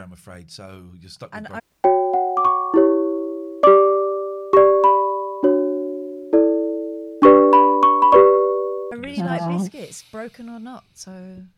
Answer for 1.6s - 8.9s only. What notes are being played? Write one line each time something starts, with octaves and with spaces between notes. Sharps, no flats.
F#4 C#5 G5
F#5
D6
C#6
E4 G4 C#5
G4 D5 D6
G4 D5 C#6
B5
D4 F#4 C#5
E4 A4 D5
D4 G4 B4 D5 C#6
B5
C#6
B5
G4 B4 D5 C#6